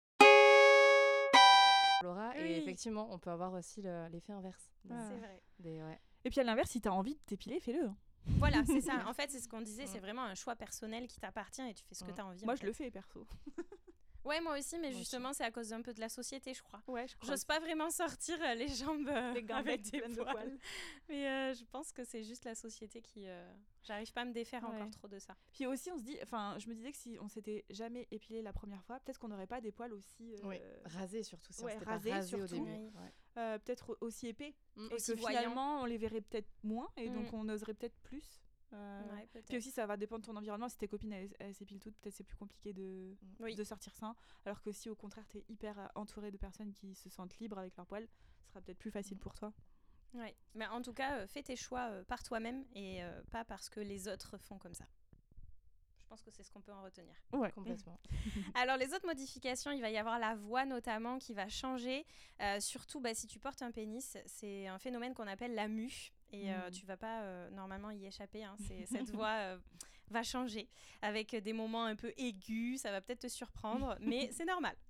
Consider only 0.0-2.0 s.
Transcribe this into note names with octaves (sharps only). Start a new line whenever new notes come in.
G#4 C#5
G5 B5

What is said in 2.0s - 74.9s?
Laura, Oui. et effectivement, on peut avoir aussi le- l'effet inverse. Des- Ah. C'est vrai. des- ouais. Et puis à l'inverse, si tu as envie de t'épiler, fais-le. hein. Voilà, c'est ça. En fait, c'est ce qu'on disait. Mm. C'est vraiment un choix personnel qui t'appartient et tu fais ce que Mm. tu as envie. Moi, en je fait. le fais perso. Ouais, moi aussi, mais Moi justement, c'est à cause d'un peu de la société, je crois. Ouais, je crois. J'ose pas vraiment sortir euh, les jambes euh, les avec des de poils. Mais euh, je pense que c'est juste la société qui. euh, J'arrive pas à me défaire Ouais. encore trop de ça. Puis aussi, on se dit, enfin, je me disais que si on s'était jamais épilé la première fois, peut-être qu'on n'aurait pas des poils aussi, euh, Oui. Rasé surtout, si ouais, on s'était rasé, pas rasé au surtout. début. Ouais. euh, peut-être aussi épais, Mm. et Aussi que voyant. finalement, on les verrait peut-être moins, et donc Mm. on oserait peut-être plus. Euh, Ouais. Puis aussi, ça va dépendre de ton environnement. Si tes copines elles, elles s'épilent toutes, peut-être c'est plus compliqué de, Oui. de sortir sans. Alors que si au contraire, tu es hyper euh, entouré de personnes qui se sentent libres avec leurs poils, ce sera peut-être plus facile pour toi. Ouais. Mais en tout cas, euh, fais tes choix euh, par toi-même et euh, pas parce que les autres font comme ça. Je pense que c'est ce qu'on peut en retenir. Ouais, Complètement. Alors les autres modifications, il va y avoir la voix notamment qui va changer. Euh, surtout bah, si tu portes un pénis, c'est un phénomène qu'on appelle la mue. Et euh, Mm. tu vas pas euh, normalement y échapper. hein. Cette voix euh, va changer avec des moments un peu aigus. Ça va peut-être te surprendre, mais c'est normal.